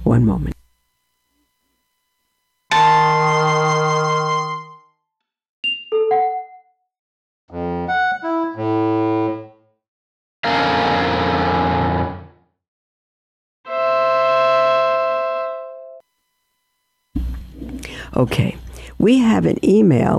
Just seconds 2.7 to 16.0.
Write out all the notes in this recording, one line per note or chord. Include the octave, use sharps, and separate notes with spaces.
D#3 A5 C6
F7
A4
F#5
F2
F#5
E4
A2
F2 D3 C#4 A#4 F5
C5 E5